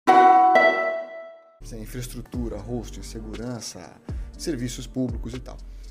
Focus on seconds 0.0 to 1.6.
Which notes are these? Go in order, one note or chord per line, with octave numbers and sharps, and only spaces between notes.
E4 F#4 F#5
E5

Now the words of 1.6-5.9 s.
infraestrutura, hosting, segurança, serviços públicos e tal.